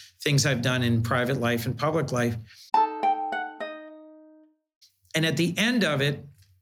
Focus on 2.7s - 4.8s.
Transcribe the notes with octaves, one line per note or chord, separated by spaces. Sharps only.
D#4 A4 A5
G5
F#5
D#4 D#5